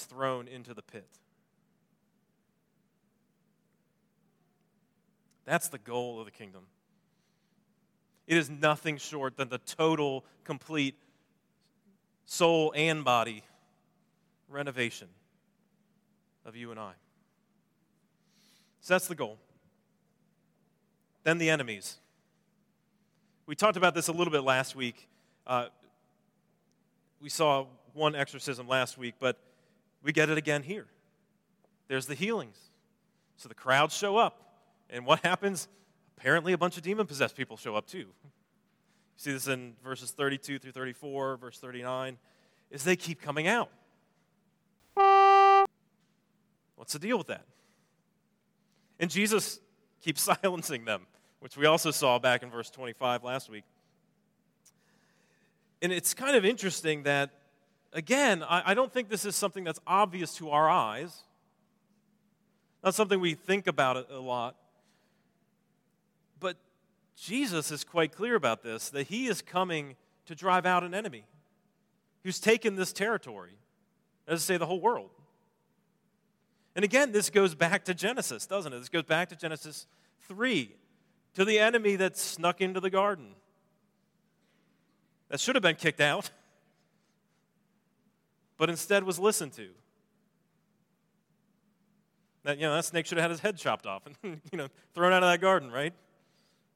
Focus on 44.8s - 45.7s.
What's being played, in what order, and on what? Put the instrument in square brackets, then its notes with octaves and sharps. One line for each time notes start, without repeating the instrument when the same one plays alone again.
[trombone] G4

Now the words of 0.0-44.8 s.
thrown into the pit. That's the goal of the kingdom. It is nothing short than the total, complete soul and body renovation of you and I. So that's the goal. Then the enemies. We talked about this a little bit last week. Uh, we saw one exorcism last week, but we get it again here. There's the healings. So the crowds show up. And what happens? Apparently, a bunch of demon possessed people show up too. You see this in verses 32 through 34, verse 39, is they keep coming out.